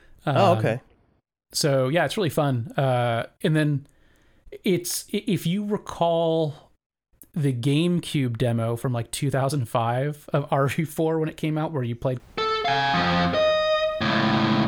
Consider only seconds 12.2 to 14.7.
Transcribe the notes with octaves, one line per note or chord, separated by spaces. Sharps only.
A4
F5 G#5
F2 F3
D#5
C#2 A2